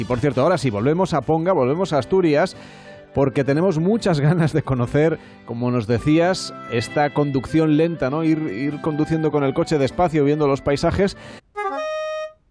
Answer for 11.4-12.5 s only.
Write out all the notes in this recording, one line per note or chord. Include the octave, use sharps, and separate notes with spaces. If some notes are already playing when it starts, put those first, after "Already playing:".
G#4
G4
C#4
D#5